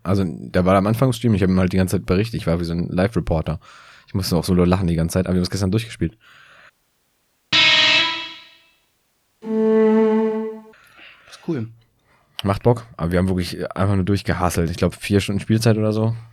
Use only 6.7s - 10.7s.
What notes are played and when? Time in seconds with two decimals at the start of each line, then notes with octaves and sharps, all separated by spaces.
7.53 D#4 E4
9.47 A3